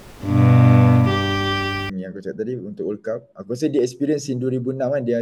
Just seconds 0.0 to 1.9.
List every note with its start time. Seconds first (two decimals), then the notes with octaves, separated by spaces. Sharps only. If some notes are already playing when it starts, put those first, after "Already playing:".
0.25 G2 B2
1.10 G4